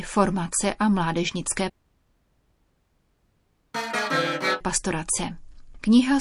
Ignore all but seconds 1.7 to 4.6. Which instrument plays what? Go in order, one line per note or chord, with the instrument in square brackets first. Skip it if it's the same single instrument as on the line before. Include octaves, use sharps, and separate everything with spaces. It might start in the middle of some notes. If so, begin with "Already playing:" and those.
[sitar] A3
G#3 A#3 D#5
D3 E3 C4
B2 F#3 G#3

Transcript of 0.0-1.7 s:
formace a mládežnické